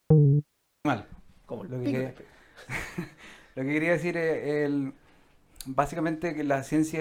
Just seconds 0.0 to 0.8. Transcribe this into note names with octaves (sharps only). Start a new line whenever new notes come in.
D#3
D3
C#3
D3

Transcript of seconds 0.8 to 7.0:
mal. Como el Lo que quería- Lo que quería decir es el, básicamente que la ciencia